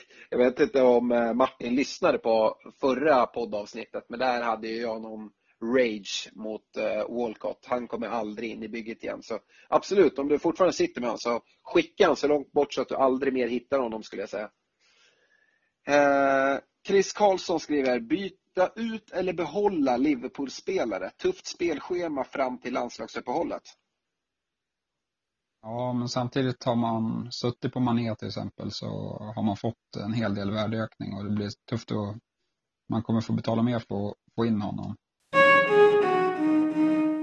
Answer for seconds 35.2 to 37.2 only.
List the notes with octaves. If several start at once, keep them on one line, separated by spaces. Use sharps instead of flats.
C#5
G#4
F#4
D#4
D#4